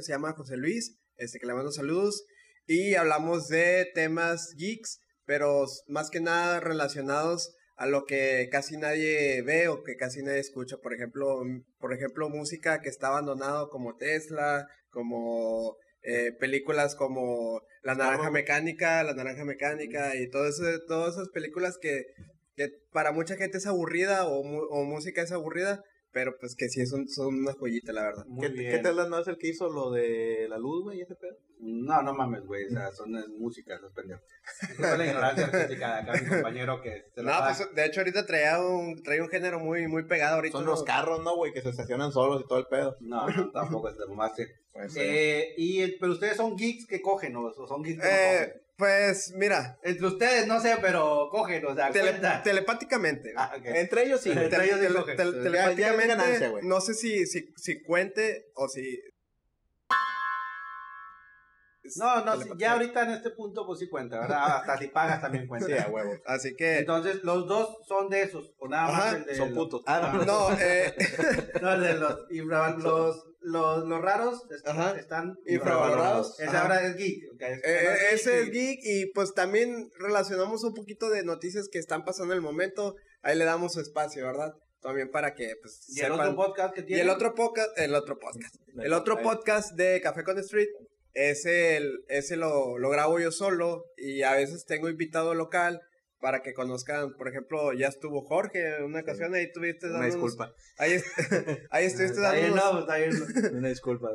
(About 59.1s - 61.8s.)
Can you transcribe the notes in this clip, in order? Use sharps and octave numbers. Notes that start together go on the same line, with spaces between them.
C6 C#6 E6 F#6 G#6 A6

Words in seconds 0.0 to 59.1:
se llama José Luis, este que le mando saludos, y hablamos de temas geeks, pero más que nada relacionados a lo que casi nadie ve o que casi nadie escucha. Por ejemplo, por ejemplo, música que está abandonado como Tesla, como eh, películas como La Naranja. Mecánica, La Naranja Mecánica y todo ese- todas esas películas que, que para mucha gente es aburrida o, o música es aburrida, pero pues que sí son, son una joyita, la verdad. Muy ¿Qué, bien. ¿Qué Tesla no es el que hizo lo de la luz, güey, y ese pedo? No, no mames, güey. O sea, son eh, músicas, los pendejos. Disculpa la ignorancia artística de acá, mi compañero que se lo No, va- pues de hecho ahorita traía un, traía un género muy, muy pegado ahorita. Son ¿no? los carros, ¿no, güey? Que se estacionan solos y todo el pedo. No, no, tampoco es de. Pues, Eh, y, el- pero ustedes son geeks que cogen, ¿o o son geeks que no Eh, cogen? Pues mira, Entre ustedes, no sé, pero cogen, o sea, tele- cuenta. telepáticamente. Ah. Entre ellos sí. Entre ellos sí Tele- cogen. tele- telepáticamente, ganancia, no sé si, si, si cuente o si...